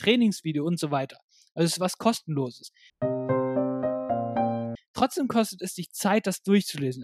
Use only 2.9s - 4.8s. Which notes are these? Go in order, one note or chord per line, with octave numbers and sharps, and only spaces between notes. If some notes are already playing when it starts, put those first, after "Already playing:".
C3 D#5
C3 C5
C4 D5
C4 D#5
A#2 F5
A#2 G5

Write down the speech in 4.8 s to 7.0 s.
Trotzdem kostet es dich Zeit, das durchzulesen.